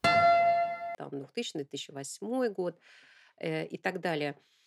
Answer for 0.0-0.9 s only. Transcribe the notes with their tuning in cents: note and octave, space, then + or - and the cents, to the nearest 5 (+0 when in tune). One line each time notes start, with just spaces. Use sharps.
F5 -30 A5 +0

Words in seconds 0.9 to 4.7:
там, 2000 2008 год и так далее.